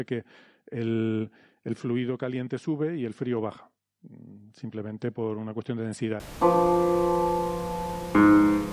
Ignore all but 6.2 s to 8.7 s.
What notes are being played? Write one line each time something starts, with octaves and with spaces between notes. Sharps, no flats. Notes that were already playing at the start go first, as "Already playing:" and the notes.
F3 B4 D6
G#2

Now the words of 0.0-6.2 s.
que el, el fluido caliente sube y el frío baja mm, simplemente por una cuestión de densidad.